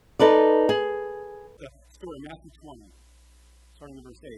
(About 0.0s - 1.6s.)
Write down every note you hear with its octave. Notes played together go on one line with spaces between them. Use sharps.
D#4 A4 B4 D5
G#4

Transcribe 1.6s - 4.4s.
the story, Matthew 20, starting with verse